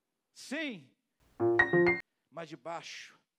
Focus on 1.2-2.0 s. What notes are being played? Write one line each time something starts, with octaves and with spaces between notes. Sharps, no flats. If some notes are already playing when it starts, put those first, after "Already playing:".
A#2
A#6
F3
C7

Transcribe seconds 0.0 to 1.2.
Sim,